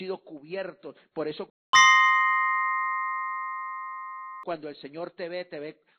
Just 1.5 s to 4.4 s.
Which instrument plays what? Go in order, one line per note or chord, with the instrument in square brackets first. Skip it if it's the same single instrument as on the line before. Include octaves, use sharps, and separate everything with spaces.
[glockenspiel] C6 D#6 A#6 C7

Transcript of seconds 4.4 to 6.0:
cuando el Señor te ve, te ve